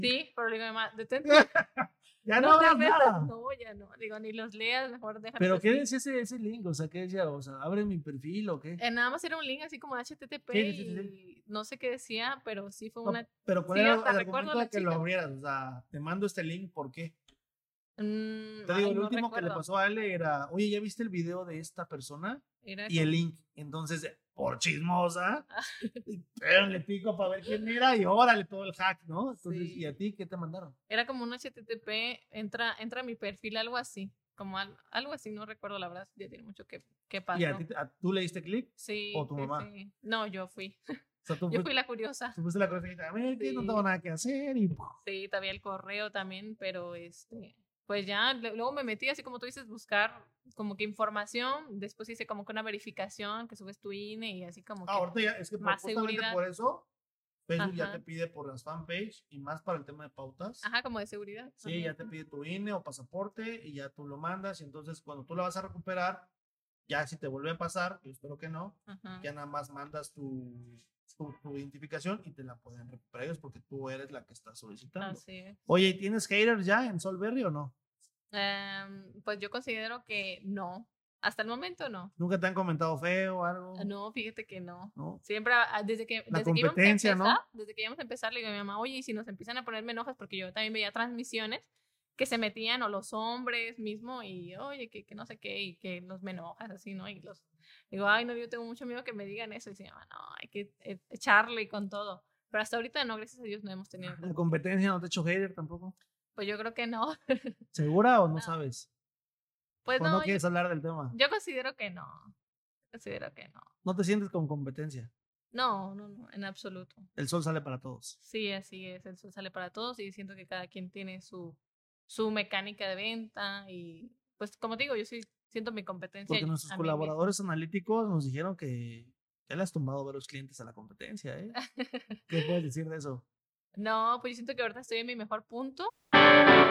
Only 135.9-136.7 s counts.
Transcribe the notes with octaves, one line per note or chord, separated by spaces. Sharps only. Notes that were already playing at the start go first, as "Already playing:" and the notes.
D4 G4 A4 C#5 D5
C#4 E4 F#4 A4 D5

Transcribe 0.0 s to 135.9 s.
Sí, pero le digo, mamá, detente. ya no no, hagas nada. No, ya no, digo, ni los leas, mejor déjalo Pero. ¿qué decía ese, ese link? O sea, ¿qué decía? O sea, abre mi perfil o qué? Eh, nada más era un link así como HTTP Sí, sí, sí, y no sé qué decía, pero sí fue No, una... pero ¿cuál era el argumento de que lo abrieras? O sea, te mando este link, ¿por qué? mm, Te digo, ay, el no último que le pasó a Ale era, oye, ¿ya viste el video de esta persona? Era Y el link. Entonces, por chismosa, Ah. pero le pico para ver quién era y órale todo el hack, ¿no? Entonces, Sí. ¿y a ti qué te mandaron? Era como un HTTP, entra, entra a mi perfil, algo así, como al- algo así, no recuerdo la verdad, ya tiene mucho que, que pasó. ¿Y a ti, a- tú le diste clic? Sí, o tu sí, mamá? sí. No, yo fui. O sea, tú, Yo fui la curiosa. tú fuiste la dijiste, a ver, que no Sí. tengo nada que hacer y... Sí, todavía el correo también, pero este, pues ya, luego me metí así como tú dices, buscar como que información, después hice como que una verificación, que subes tu INE y así como que... Ah, ahorita ya, es que más justamente seguridad. por eso Facebook ya te pide por las fanpage y más para el tema de pautas. Ajá, como de seguridad. Sí, ya te pide tu INE o pasaporte y ya tú lo mandas y entonces cuando tú lo vas a recuperar, ya si te vuelve a pasar, yo espero que no, Ajá. ya nada más mandas tu, tu, tu identificación y te la pueden recuperar ellos porque tú eres la que está solicitando. Así es. Oye, ¿y tienes haters ya en Solberry o no? Em, pues yo considero que no. Hasta el momento no. ¿Nunca te han comentado feo o algo? No, fíjate que no. ¿No? Siempre, ah, desde que, La desde que íbamos a competencia, ¿no? empezar, desde que íbamos a empezar, le digo a mi mamá, oye, y si nos empiezan a ponerme enojas, porque yo también veía transmisiones que se metían, o los hombres mismo, y oye, que, que no sé qué, y que los me enojas, así, ¿no? Y los, digo, ay, no, yo tengo mucho miedo que me digan eso, y se llama, no, hay que eh, echarle con todo. Pero hasta ahorita no, gracias a Dios, no hemos tenido. ¿La competencia no te ha hecho hater tampoco? Pues yo creo que no. ¿Segura o no, No. sabes? Pues ¿O no, no yo, quieres hablar del tema? yo considero que no. Considero que no. No te sientes con competencia. No, no, no, en absoluto. El sol sale para todos. Sí, así es, el sol sale para todos y siento que cada quien tiene su, su mecánica de venta y pues como te digo, yo sí siento mi competencia. Porque nuestros colaboradores analíticos nos dijeron que, Ya le has tumbado varios clientes a la competencia, ¿eh? ¿Qué puedes decir de eso? No, pues yo siento que ahorita estoy en mi mejor punto.